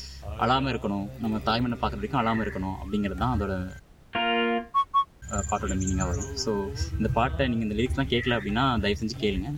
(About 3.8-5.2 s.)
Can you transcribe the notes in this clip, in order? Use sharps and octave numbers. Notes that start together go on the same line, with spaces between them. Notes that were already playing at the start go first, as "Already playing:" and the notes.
A#3 F4 A#4
C#6
C#6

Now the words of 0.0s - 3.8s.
அழாமல் இருக்கணும். நம்ம தாய்மண்ணை பார்க்குற வரைக்கும் அழாமல் இருக்கணும் அப்படிங்கிறது தான் அதோட